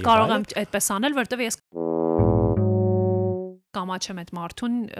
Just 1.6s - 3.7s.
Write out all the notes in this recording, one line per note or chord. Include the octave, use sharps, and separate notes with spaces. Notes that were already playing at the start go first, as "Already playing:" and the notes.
E2
A#1 G#2
G#2 F#3